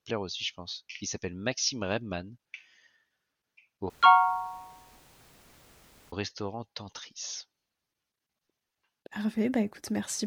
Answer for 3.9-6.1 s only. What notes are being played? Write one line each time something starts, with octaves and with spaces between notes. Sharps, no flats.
F#5 A#5 C#6 F6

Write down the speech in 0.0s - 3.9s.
te plaire aussi je pense. Il s'appelle Maxime Rebman au